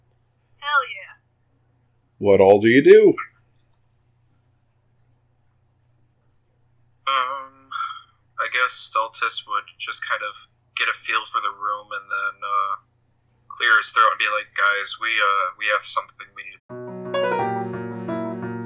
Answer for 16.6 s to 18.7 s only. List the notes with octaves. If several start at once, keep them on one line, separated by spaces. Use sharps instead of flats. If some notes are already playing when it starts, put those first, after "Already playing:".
B2
F#3
B2
C#5
F#3 B4
A#4
A#2 G4
F#3
A#2
F#3
A#2 E4
F#3
A#2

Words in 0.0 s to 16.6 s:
Hell yeah. What all do you do? Um, I guess Stultus would just kind of get a feel for the room and then uh, clear his throat and be like, "Guys, we uh we have something we need to